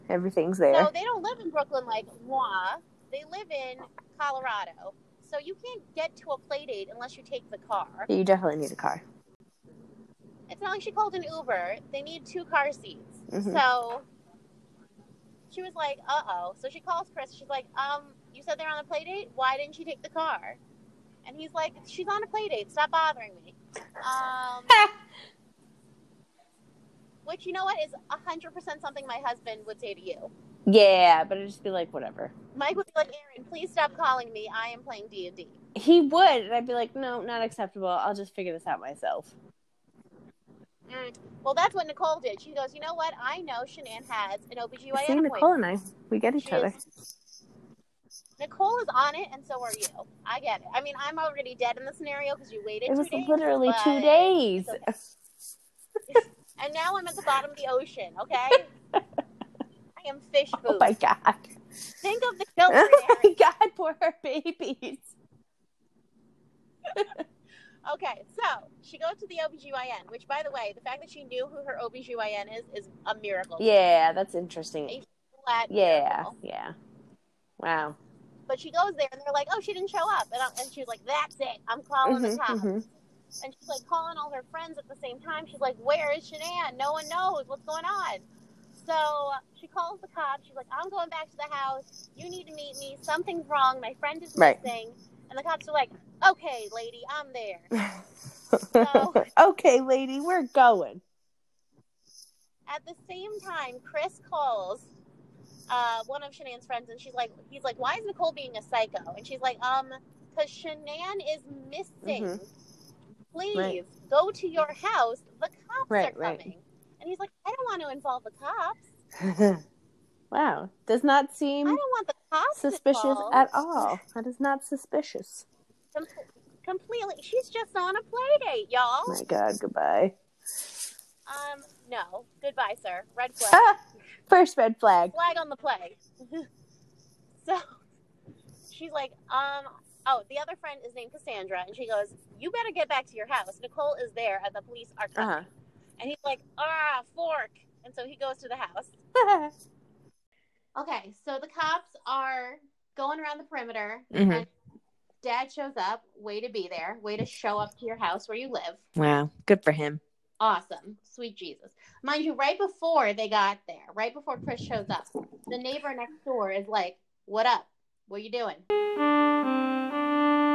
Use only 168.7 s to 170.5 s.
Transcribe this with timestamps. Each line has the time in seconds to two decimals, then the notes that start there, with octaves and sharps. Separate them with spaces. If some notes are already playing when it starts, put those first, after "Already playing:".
Already playing: G#4
168.98 D4
169.45 C4
169.92 D4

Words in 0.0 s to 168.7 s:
Everything's there. So they don't live in Brooklyn like moi. They live in Colorado. So you can't get to a play date unless you take the car. you definitely need a car. It's not like she called an Uber. They need two car seats. Mhm. So she was like, uh oh. So she calls Chris. She's like, um, you said they're on a play date? Why didn't you take the car? And he's like, she's on a play date. Stop bothering me. Um, which, you know what, is 100% something my husband would say to you. Yeah, but I'd just be like, whatever. Mike would be like, Aaron, please stop calling me. I am playing D&D. He would, and I'd be like, no, not acceptable. I'll just figure this out myself. Mm. Well, that's what Nicole did. She goes, you know what? I know Shanann has an OBGYN See. Nicole and I, we get each She other. is- Nicole is on it, and so are you. I get it. I mean, I'm already dead in the scenario because you waited. It was two days, literally but- two days. And now I'm at the bottom of the ocean. Okay. I am fish food. Oh my god. Think of the children. Oh my god, poor babies. Okay, so she goes to the OBGYN, which, by the way, the fact that she knew who her OBGYN is is a miracle. Yeah, that's interesting. Flat Yeah, miracle. yeah. Wow. But she goes there, and they're like, "Oh, she didn't show up," and, I, and she's like, "That's it. I'm calling the Mhm, cops." mhm. And she's like calling all her friends at the same time. She's like, "Where is Shanann? No one knows what's going on." So she calls the cops. She's like, "I'm going back to the house. You need to meet me. Something's wrong. My friend is Right. missing." And the cops are like, "Okay, lady, I'm there." So- okay, lady, we're going. At the same time, Chris calls uh, one of Shanann's friends, and she's like, "He's like, why is Nicole being a psycho?" And she's like, "Um, because Shanann is missing. Mhm. Please Right. go to your house. The cops Right, are right. Coming." And he's like, "I don't want to involve the cops. wow. Does not seem I seem don't want the cops suspicious involved. at all. That is not suspicious. Com- completely. She's just on a play date, y'all. My god, goodbye. Um, no. Goodbye, sir. Red flag. Ah, first red flag. flag on the play. so she's like, um, oh, the other friend is named Cassandra, and she goes, "You better get back to your house. Nicole is there, and the police are coming." Uh-huh. And he's like, "Ah, fork." And so he goes to the house. Okay, so the cops are going around the perimeter, Mhm. and Dad shows up. Way to be there. Way to show up to your house where you live. wow. Good for him. Awesome. Sweet Jesus. Mind you, right before they got there, right before Chris shows up, the neighbor next door is like, What up? What are you doing?